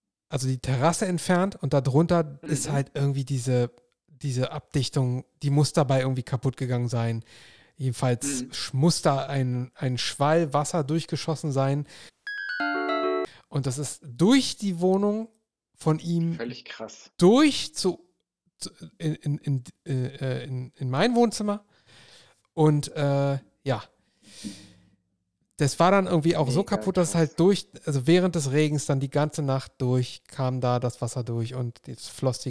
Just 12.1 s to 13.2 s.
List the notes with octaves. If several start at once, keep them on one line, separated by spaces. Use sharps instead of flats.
G#6
G6
F#6
D4 F5 F6
F#4 A4
D4 E5 E6
F#4 A4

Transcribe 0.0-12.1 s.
also die Terrasse entfernt und darunter mhm. ist halt irgendwie diese, diese Abdichtung, die muss dabei irgendwie kaputt gegangen sein. Jedenfalls mhm. muss da ein, ein Schwall Wasser durchgeschossen sein.